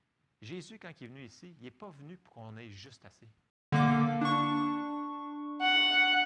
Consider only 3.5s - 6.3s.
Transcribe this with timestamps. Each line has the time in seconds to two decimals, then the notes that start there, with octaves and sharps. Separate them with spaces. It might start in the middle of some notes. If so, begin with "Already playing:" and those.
3.72 D3 A#3 D6
4.21 D4 C#6
5.62 F#5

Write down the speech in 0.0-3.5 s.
Jésus, quand il est venu ici, il n'est pas venu pour qu'on ait juste assez.